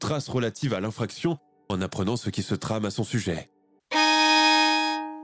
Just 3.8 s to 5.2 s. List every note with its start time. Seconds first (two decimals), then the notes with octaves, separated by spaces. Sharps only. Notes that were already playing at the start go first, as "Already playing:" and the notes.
3.92 D#4 G#5